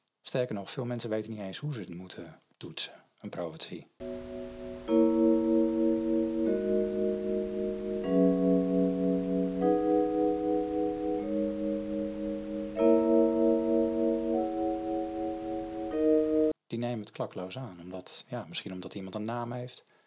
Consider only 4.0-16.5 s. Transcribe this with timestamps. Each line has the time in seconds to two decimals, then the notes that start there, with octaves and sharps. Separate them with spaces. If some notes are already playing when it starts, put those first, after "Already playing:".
Already playing: B3 F#4 C#5 E5
4.88 A#3 E4 A#4 C#5
6.45 G#3 D#4 F#4 A#4 D#5
8.04 F#3 C#4 G#4 B4 E5
9.61 D#4 G#4 B4 F#5
11.18 G#3 D#4 A#4 C#5
12.75 A#3 E4 A#4 C#5 E5
14.33 E4 G#4 C#5 F#5
15.91 D#4 A#4 D#5